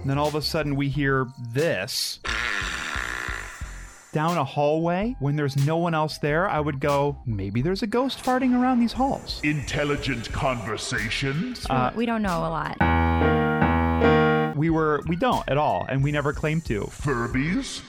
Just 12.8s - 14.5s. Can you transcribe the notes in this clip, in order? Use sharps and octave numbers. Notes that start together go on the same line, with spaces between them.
E2
D#3 A#3
E2
D#3 A#3